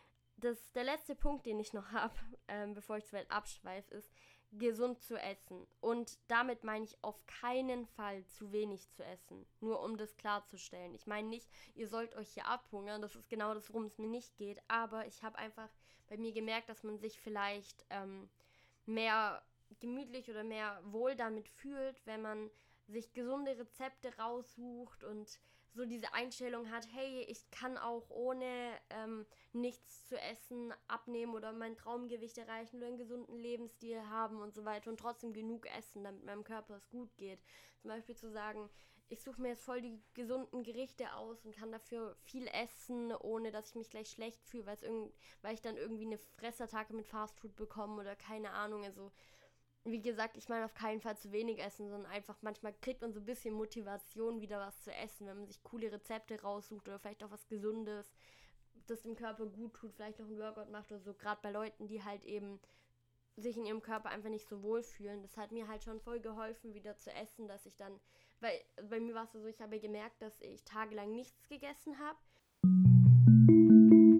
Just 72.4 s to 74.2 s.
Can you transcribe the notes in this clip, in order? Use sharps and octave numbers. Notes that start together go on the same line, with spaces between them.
F#3
B2
B2
A3
E4
A3
E4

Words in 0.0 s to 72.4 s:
Das, der letzte Punkt, den ich noch habe, ähm, bevor ich zu weit abschweife, ist, gesund zu essen. Und damit meine ich auf keinen Fall zu wenig zu essen. Nur um das klarzustellen. Ich meine nicht, ihr sollt euch hier abhungern. Das ist genau das, worum es mir nicht geht. Aber ich habe einfach bei mir gemerkt, dass man sich vielleicht ähm, mehr gemütlich oder mehr wohl damit fühlt, wenn man sich gesunde Rezepte raussucht und so diese Einstellung hat, hey, ich kann auch ohne ähm, nichts zu essen abnehmen oder mein Traumgewicht erreichen oder einen gesunden Lebensstil haben und so weiter und trotzdem genug essen, damit meinem Körper es gut geht. Zum Beispiel zu sagen, ich suche mir jetzt voll die gesunden Gerichte aus und kann dafür viel essen, ohne dass ich mich gleich schlecht fühle, weil ich dann irgendwie eine Fressattacke mit Fastfood bekomme oder keine Ahnung. Also wie gesagt, ich meine auf keinen Fall zu wenig essen, sondern einfach manchmal kriegt man so ein bisschen Motivation, wieder was zu essen, wenn man sich coole Rezepte raussucht oder vielleicht auch was Gesundes, das dem Körper gut tut, vielleicht noch ein Workout macht oder so. Gerade bei Leuten, die halt eben sich in ihrem Körper einfach nicht so wohl fühlen. Das hat mir halt schon voll geholfen, wieder zu essen, dass ich dann, weil bei mir war es so, ich habe gemerkt, dass ich tagelang nichts gegessen habe